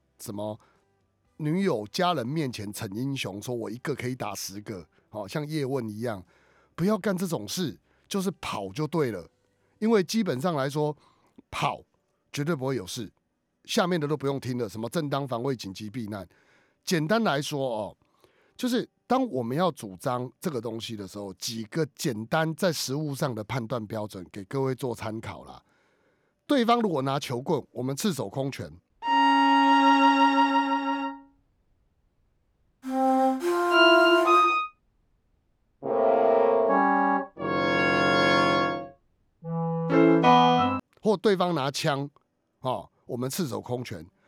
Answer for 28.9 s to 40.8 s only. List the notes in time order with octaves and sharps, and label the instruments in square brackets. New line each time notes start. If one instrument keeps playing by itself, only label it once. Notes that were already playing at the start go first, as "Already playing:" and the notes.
[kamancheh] C#4 A#5
[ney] C4
F4
[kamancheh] E4 F6
D#6
[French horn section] A2 C3 A#3
[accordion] G3 C#4 C#5
[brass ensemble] F#1 D#3 F4 C#5
[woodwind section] E3
[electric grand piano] C#4 A4 C5 [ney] E4
[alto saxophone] B3 [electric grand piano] D#5 B5 D6 [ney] G#5
[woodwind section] G2 G#3 E6 [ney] C4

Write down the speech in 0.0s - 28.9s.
什么女友、家人面前逞英雄，说我一个可以打十个，好像叶问一样，不要干这种事，就是跑就对了。因为基本上来说，跑绝对不会有事。下面的都不用听了，什么正当防卫、紧急避难，简单来说哦，就是当我们要主张这个东西的时候，几个简单在实物上的判断标准，给各位做参考啦。对方如果拿球棍，我们赤手空拳；